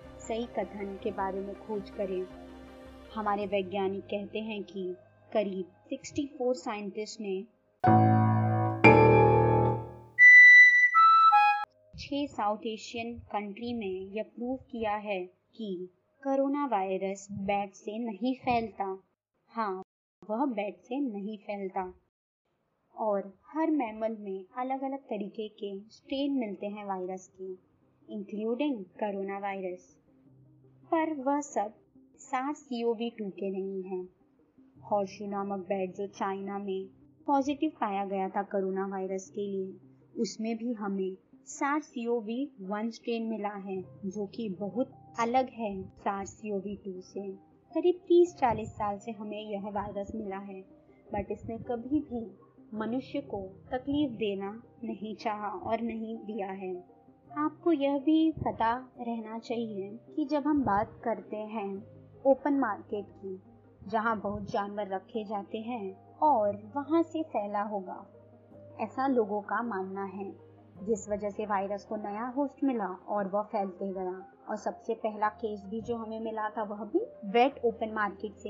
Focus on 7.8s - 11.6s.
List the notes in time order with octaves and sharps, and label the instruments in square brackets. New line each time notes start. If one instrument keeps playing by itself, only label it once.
[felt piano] A1 F#5
D#1 D#3 G3 A4 G#5 D7
[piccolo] B6
E6
G#5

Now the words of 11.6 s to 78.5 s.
छह साउथ एशियन कंट्री में यह प्रूव किया है कि कोरोना वायरस बैट से नहीं फैलता। हाँ वह बैट से नहीं फैलता। और हर मैमल में अलग अलग तरीके के स्ट्रेन मिलते हैं वायरस के इंक्लूडिंग कोरोना वायरस पर वह सब सार सी ओ वी टू के नहीं हैं। हॉर्शू नामक बैट जो चाइना में पॉजिटिव पाया गया था कोरोना वायरस के लिए, उसमें भी हमें SARS C O V one strain मिला है, जो कि बहुत अलग है सार सी ओ वी टू से। करीब 30-40 साल से हमें यह वायरस मिला है बट इसने कभी भी मनुष्य को तकलीफ़ देना नहीं चाहा और नहीं दिया है। आपको यह भी पता रहना चाहिए कि जब हम बात करते हैं ओपन मार्केट की, जहाँ बहुत जानवर रखे जाते हैं और वहाँ से फैला होगा, ऐसा लोगों का मानना है, जिस वजह से वायरस को नया होस्ट मिला और वह फैलते गया। और सबसे पहला केस भी जो हमें मिला था, वह भी वेट ओपन मार्केट से